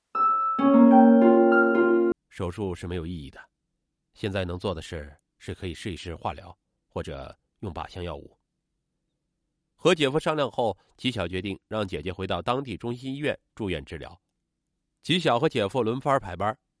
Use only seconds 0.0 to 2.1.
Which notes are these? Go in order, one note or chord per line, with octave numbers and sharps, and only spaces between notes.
E6
C#4
A#3
G5
F4
F6
F4